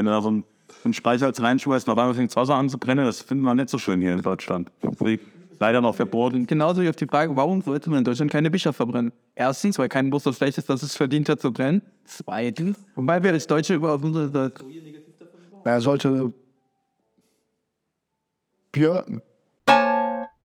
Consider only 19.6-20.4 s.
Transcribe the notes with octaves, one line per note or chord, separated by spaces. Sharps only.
A#3 C5 C#5 G#5 A5